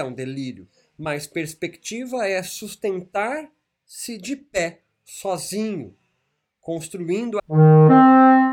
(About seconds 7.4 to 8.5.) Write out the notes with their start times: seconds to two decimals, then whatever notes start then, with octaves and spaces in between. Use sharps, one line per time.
7.50 D#3
7.89 C4